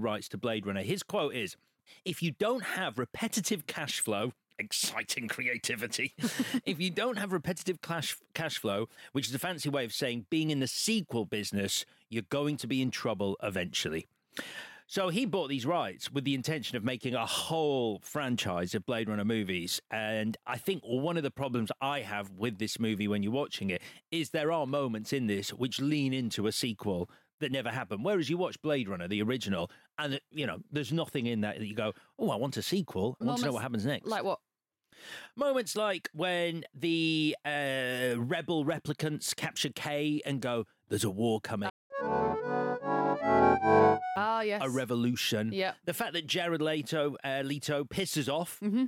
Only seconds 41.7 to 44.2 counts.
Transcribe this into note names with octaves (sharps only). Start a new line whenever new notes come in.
C#5
E2 D3 F#3 A3 D4 B4
B4
A4
A4
D3 F#3 B3 B4
D3 G3 C#4 E4 C#5
C#5
D5
E2 B2 A3 C#4 E5
G5
G2 D3 A3 E4 G5
F#5
F#5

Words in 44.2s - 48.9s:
Ah, yes. a revolution." Yeah. The fact that Jared Leto, uh, Leto pisses off Mm-hmm.